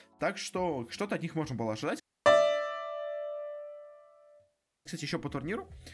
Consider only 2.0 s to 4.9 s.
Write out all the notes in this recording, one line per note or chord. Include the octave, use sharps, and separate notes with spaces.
D5 E5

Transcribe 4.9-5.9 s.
Кстати, еще по турниру